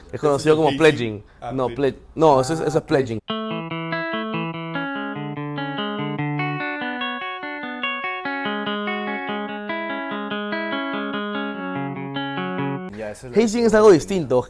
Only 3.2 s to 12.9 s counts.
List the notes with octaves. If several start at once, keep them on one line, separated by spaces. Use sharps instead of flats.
A3
E3
E3
E4
A3
E3
E3
C#4
G#3
D3
D3
C#4
G#3
D3
D3
F#4
D4
B3
C#5
F#4
D4
B3
C#5
F#4
C#4
G#3
G#3
F#4
C#4
G#3
G#3
E4
C#4
G#3
G#3
E4
C#4
G#3
G#3
C#4
F#3
C#3
C#3
C#4
F#3
C#3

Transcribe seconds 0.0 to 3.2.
es conocido como pledging. Ah, No, ple- no, eso es, Ah, eso es pledging.